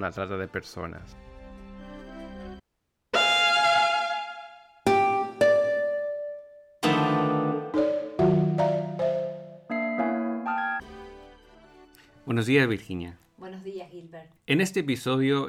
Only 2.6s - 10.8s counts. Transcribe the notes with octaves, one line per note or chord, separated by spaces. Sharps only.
F5 G#5
G4
D5
D3 D#3 F3 A3 B3 F4
D#4 A4 C#5 D5
D#3 F#3 F4 F#4 E5 F#5
D5 E5 F5 A#5
C5 E5
A#3 D4 E5 C7
A#3 B3 E4 C#5 F5 G#5
G5 A5 D#6 F6
G#6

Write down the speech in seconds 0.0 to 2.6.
la trata de personas.